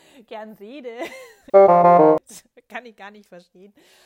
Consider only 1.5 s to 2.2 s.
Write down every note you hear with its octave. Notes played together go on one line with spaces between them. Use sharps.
G3
F3
F3
D#3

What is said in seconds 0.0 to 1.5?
gern rede.